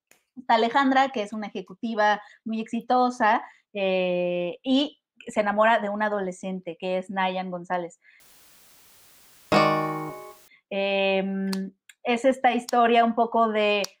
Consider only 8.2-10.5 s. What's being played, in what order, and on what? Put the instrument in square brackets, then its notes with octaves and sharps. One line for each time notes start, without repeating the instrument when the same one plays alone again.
[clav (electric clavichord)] D#3 [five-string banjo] G#3 F#4 D5